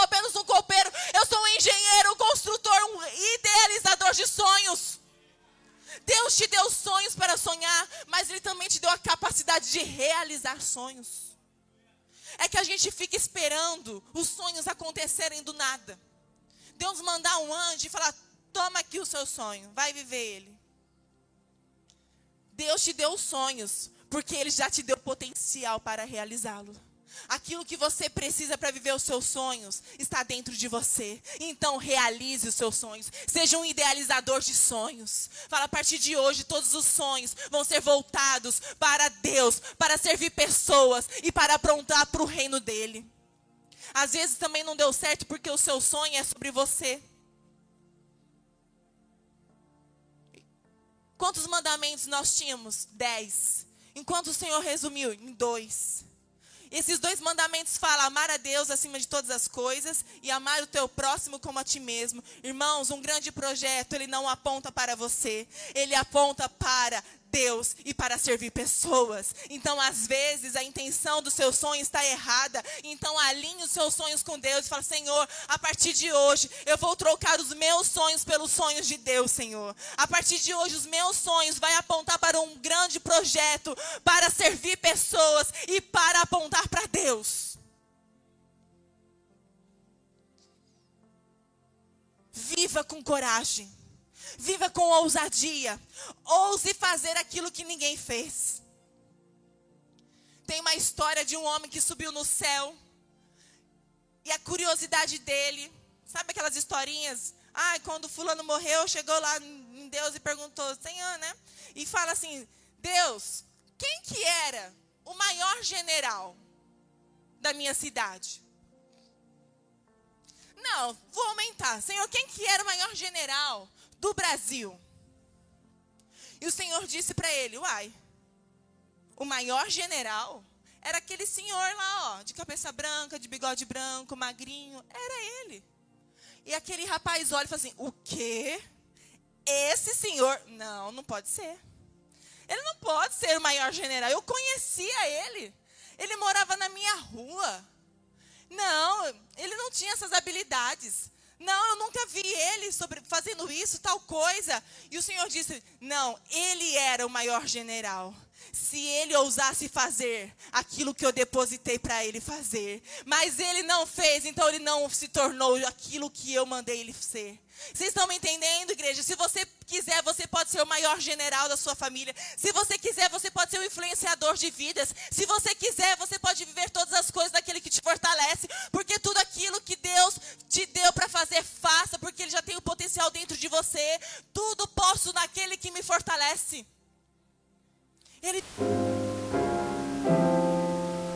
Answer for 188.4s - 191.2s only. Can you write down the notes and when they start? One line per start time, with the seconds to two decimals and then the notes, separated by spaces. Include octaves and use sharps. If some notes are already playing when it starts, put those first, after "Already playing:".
188.58 G#2 G3 C4 F4
189.31 C#2 C#3 G3 C#4 F4
190.04 F3 C4 E4 G4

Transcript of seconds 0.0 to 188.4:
apenas um copeiro, eu sou um engenheiro, um construtor, um idealizador de sonhos. Deus te deu sonhos para sonhar, mas Ele também te deu a capacidade de realizar sonhos é que a gente fica esperando os sonhos acontecerem do nada. Deus mandar um anjo e falar: toma aqui o seu sonho, vai viver ele. Deus te deu sonhos, porque Ele já te deu potencial para realizá-lo. Aquilo que você precisa para viver os seus sonhos está dentro de você. Então realize os seus sonhos. Seja um idealizador de sonhos. Fala a partir de hoje todos os sonhos vão ser voltados para Deus, para servir pessoas e para aprontar para o reino dele. Às vezes também não deu certo porque o seu sonho é sobre você. Quantos mandamentos nós tínhamos? Dez. Enquanto o Senhor resumiu em dois. Esses dois mandamentos falam amar a Deus acima de todas as coisas e amar o teu próximo como a ti mesmo. Irmãos, um grande projeto, ele não aponta para você, ele aponta para Deus e para servir pessoas. Então, às vezes, a intenção do seu sonho está errada. Então, alinhe os seus sonhos com Deus e fala: Senhor, a partir de hoje, eu vou trocar os meus sonhos pelos sonhos de Deus, Senhor. A partir de hoje, os meus sonhos vai apontar para um grande projeto, para servir pessoas e para apontar para Deus. Viva com coragem. Viva com ousadia. Ouse fazer aquilo que ninguém fez. Tem uma história de um homem que subiu no céu. E a curiosidade dele, sabe aquelas historinhas? Ah, quando fulano morreu, chegou lá em Deus e perguntou, Senhor, né? E fala assim, Deus, quem que era o maior general da minha cidade? Não, vou aumentar. Senhor, quem que era o maior general do Brasil. E o Senhor disse para ele: Uai, o maior general era aquele senhor lá, ó, de cabeça branca, de bigode branco, magrinho. Era ele. E aquele rapaz olha e fala assim: O quê? Esse senhor. Não, não pode ser. Ele não pode ser o maior general. Eu conhecia ele. Ele morava na minha rua. Não, ele não tinha essas habilidades. Não, eu nunca vi ele sobre, fazendo isso, tal coisa. E o Senhor disse: Não, ele era o maior general. Se ele ousasse fazer aquilo que eu depositei para ele fazer, mas ele não fez, então ele não se tornou aquilo que eu mandei ele ser. Vocês estão me entendendo, igreja? Se você quiser, você pode ser o maior general da sua família. Se você quiser, você pode ser o influenciador de vidas. Se você quiser, você pode viver todas as coisas daquele que te fortalece. Porque tudo aquilo que Deus te deu para fazer, faça, porque Ele já tem o potencial dentro de você. Tudo posso naquele que me fortalece. Ele